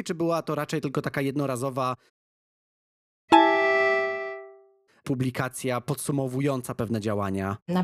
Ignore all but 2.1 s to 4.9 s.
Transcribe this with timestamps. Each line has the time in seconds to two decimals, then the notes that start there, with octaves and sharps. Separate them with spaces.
3.32 E4 G4 E5 G#5 A5